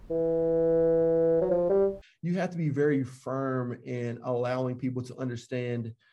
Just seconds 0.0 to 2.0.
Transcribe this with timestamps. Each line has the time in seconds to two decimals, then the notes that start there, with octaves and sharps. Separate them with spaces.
0.10 E3
1.41 F#3
1.50 F3
1.69 G3